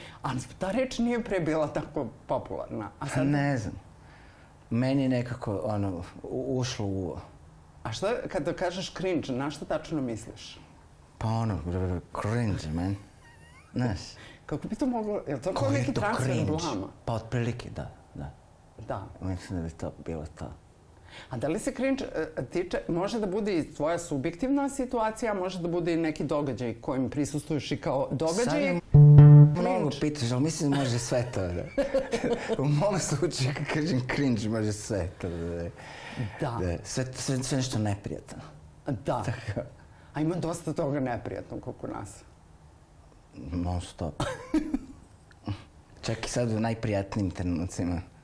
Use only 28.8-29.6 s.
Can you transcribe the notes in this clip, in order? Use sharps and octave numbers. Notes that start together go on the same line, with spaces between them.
D3
D3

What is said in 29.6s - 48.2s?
Sad mnogo pitaš, ali mislim da može sve to da. U mom slučaju, kad kažem cringe, može sve to da. Da. da. Sve, sve, sve nešto neprijatno. Da. Tako. A ima dosta toga neprijatnog oko nas. Non stop. Čak i sad u najprijatnijim trenucima.